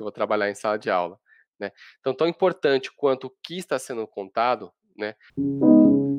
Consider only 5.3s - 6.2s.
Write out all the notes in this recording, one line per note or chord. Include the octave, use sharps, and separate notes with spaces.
C#3
G#3 B3 D#4
C#3